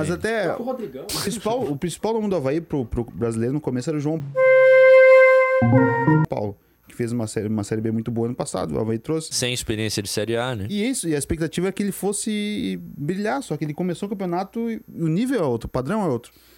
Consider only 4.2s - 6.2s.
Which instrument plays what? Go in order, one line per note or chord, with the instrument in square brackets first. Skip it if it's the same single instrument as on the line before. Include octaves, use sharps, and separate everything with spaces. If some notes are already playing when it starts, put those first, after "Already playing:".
Already playing: [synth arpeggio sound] C#3
[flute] C5
[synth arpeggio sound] A#2
[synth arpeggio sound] C3 [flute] C5
[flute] A#4
[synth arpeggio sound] D#3 [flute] A#4